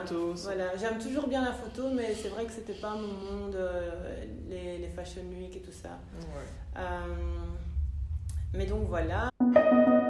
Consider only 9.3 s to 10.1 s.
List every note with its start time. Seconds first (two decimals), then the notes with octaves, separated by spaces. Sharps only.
9.40 B3
9.56 D#5
9.71 B3
9.87 B3